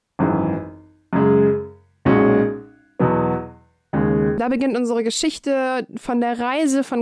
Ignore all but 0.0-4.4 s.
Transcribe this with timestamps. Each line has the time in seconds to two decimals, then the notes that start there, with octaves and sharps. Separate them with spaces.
0.19 G#1 F#2 E3
1.13 F#2 C#3 G#3
2.05 B1 A#2 G#3 C#4 F#4
3.00 E2 B2 F#3 B3
3.93 D#2 C#3 G#3 C#4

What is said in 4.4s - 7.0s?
Da beginnt unsere Geschichte von der Reise von